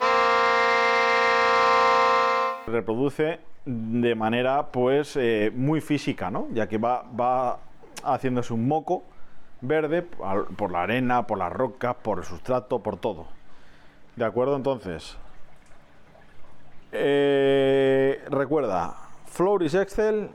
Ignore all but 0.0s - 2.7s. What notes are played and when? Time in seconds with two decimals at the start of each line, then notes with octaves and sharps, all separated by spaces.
0.02 A#3 C4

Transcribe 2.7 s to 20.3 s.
reproduce de manera pues eh, muy física, ¿no? Ya que va, va haciéndose un moco verde por la arena, por las rocas, por el sustrato, por todo. ¿De acuerdo? Entonces, eh, recuerda, Floris Excel